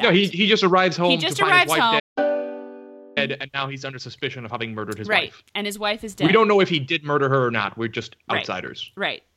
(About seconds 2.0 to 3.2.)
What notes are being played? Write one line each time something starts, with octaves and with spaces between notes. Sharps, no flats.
B3 D4 G4 B4 D5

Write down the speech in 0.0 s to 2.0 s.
No, he, he just arrives home he just to find arrives his wife home.